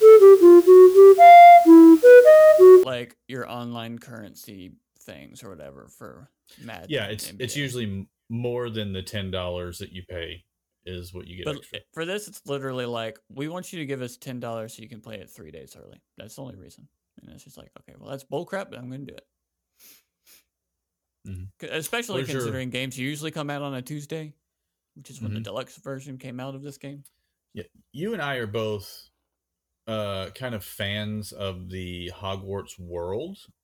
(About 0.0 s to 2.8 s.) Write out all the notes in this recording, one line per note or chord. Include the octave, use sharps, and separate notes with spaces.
A4
G4
F4
F#4
G4
F5
E4
B4
D#5
F#4